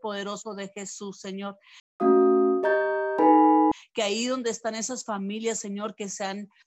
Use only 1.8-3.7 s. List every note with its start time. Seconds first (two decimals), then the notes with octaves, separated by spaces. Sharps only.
2.00 A3 C#4 F#4 F5 D#6
2.63 G4 D#5 A#5 G6 A6
3.18 D#4 A4 B4 G#5 B5